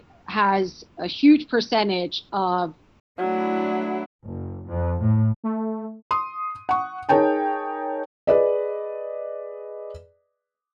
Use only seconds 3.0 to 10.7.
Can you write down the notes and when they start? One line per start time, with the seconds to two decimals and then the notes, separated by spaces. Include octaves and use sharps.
3.18 F#3 A3 D4 E4
4.25 F#1
4.68 F2
5.01 A2
5.44 A3
6.11 C6 D#6
6.69 F#5 C#6
7.09 D#4 G#4 A#4 C#5 G5 A5
8.27 G#4 B4 D5 D#5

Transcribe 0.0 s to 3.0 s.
has a huge percentage of